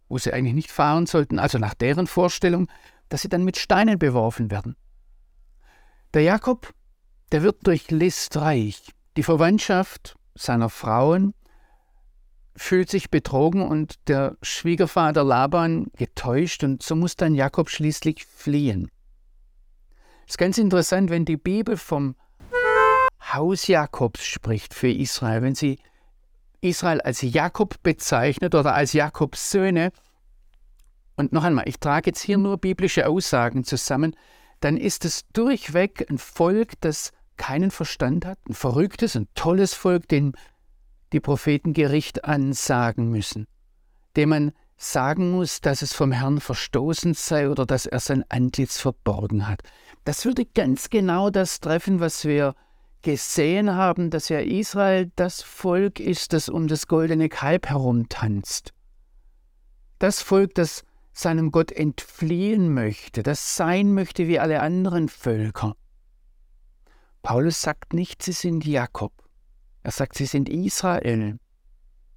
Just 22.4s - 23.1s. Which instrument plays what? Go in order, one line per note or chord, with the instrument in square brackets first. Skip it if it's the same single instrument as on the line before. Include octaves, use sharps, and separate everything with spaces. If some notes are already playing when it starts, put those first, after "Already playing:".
[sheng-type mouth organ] B4
A4
C5